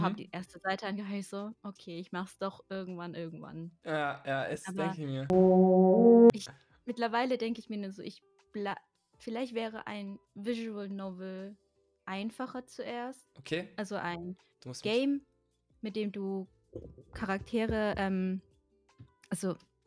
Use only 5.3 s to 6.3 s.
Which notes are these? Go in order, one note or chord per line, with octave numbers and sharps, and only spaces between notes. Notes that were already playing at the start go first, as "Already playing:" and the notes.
Already playing: F#3
A#3